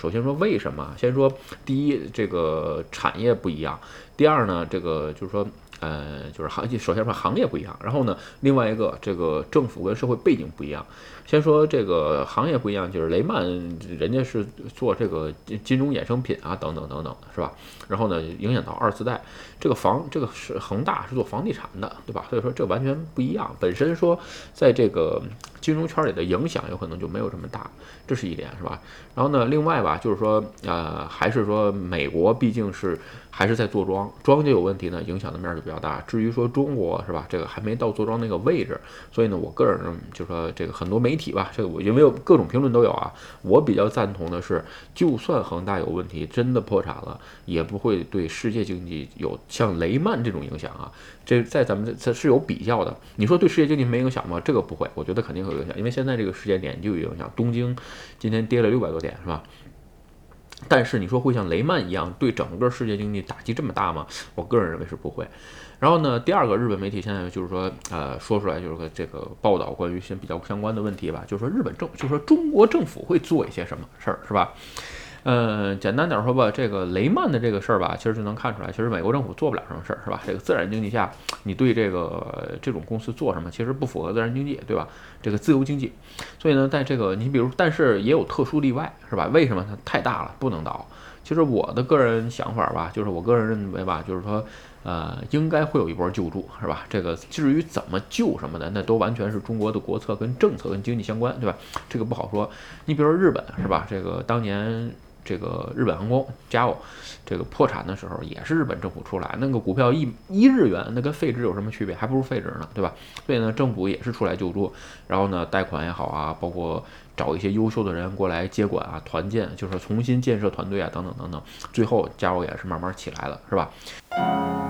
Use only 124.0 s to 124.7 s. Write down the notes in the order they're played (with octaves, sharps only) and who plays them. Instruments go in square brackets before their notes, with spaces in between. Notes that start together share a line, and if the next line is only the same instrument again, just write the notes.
[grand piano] F5
F2 C#3 G#3 F#5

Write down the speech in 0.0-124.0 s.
首先说为什么？先说第一，这个产业不一样；第二呢，这个就是说。呃，就是行业，首先说行业不一样，然后呢，另外一个这个政府跟社会背景不一样。先说这个行业不一样，就是雷曼人家是做这个金金融衍生品啊，等等等等，是吧？然后呢，影响到二次贷，这个房这个是恒大是做房地产的，对吧？所以说这完全不一样。本身说在这个金融圈里的影响有可能就没有这么大，这是一点，是吧？然后呢，另外吧，就是说呃，还是说美国毕竟是。还是在做庄，庄就有问题呢，影响的面就比较大。至于说中国是吧，这个还没到做庄那个位置，所以呢，我个人就说这个很多媒体吧，这个我因为有各种评论都有啊，我比较赞同的是，就算恒大有问题，真的破产了，也不会对世界经济有像雷曼这种影响啊。这在咱们这是有比较的。你说对世界经济没影响吗？这个不会，我觉得肯定有影响，因为现在这个时间点就有影响。东京今天跌了六百多点，是吧？但是你说会像雷曼一样对整个世界经济打击这么大吗？我个人认为是不会。然后呢，第二个日本媒体现在就是说，呃，说出来就是个这个报道关于一些比较相关的问题吧，就是说日本政，就是说中国政府会做一些什么事儿，是吧？嗯，简单点说吧，这个雷曼的这个事儿吧，其实就能看出来，其实美国政府做不了什么事儿，是吧？这个自然经济下，你对这个这种公司做什么，其实不符合自然经济，对吧？这个自由经济，所以呢，在这个你比如，但是也有特殊例外，是吧？为什么它太大了不能倒？其实我的个人想法吧，就是我个人认为吧，就是说，呃，应该会有一波救助，是吧？这个至于怎么救什么的，那都完全是中国的国策跟政策跟经济相关，对吧？这个不好说。你比如说日本，是吧？这个当年。这个日本航空，JAL，，这个破产的时候也是日本政府出来，那个股票一一日元，那跟废纸有什么区别？还不如废纸呢，对吧？所以呢，政府也是出来救助，然后呢，贷款也好啊，包括找一些优秀的人过来接管啊，团建，就是重新建设团队啊，等等等等，最后 JAL 也是慢慢起来了，是吧？